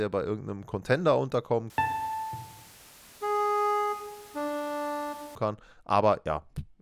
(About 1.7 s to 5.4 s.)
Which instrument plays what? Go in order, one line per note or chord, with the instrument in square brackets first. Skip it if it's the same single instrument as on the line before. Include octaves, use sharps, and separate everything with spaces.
[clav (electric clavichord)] A5
[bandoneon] G#4
D4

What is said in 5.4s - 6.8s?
kann. Aber ja,